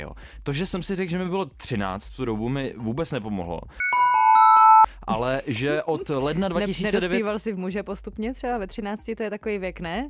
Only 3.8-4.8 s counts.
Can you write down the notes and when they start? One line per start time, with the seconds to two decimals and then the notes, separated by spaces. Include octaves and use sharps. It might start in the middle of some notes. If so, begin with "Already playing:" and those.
Already playing: F#6 C#7
3.93 B5
4.14 A5
4.35 E6
4.56 A5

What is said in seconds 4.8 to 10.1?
ale že od ledna Ne, 2009... nedospíval si v muže postupně, třeba ve 13, to je takový věk, ne?